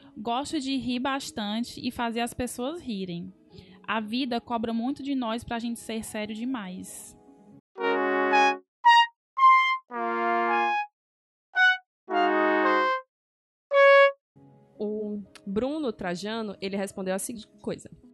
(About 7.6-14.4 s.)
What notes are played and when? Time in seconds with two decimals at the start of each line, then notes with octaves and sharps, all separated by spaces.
7.77 G#3 C#4 F#4 A#4
8.31 G#5
8.84 A#5
9.38 C6
9.92 A#3 F4
10.47 G#5
11.55 F#5
12.08 G#3 D#4 F#4 F5
12.63 C5
13.72 C#5